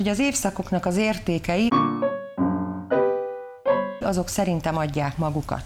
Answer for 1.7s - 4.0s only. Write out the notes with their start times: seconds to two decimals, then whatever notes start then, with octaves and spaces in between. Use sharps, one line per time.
1.71 A#2 D3 C#6 D6
2.02 C#5
2.38 A#1 F#2
2.90 G4 B4 D#5 F#6
3.66 C5 C#5 B5